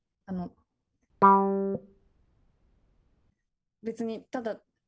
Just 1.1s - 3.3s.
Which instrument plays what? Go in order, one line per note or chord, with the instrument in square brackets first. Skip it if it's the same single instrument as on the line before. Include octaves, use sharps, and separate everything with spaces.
[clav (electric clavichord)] G3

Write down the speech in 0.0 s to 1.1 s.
あの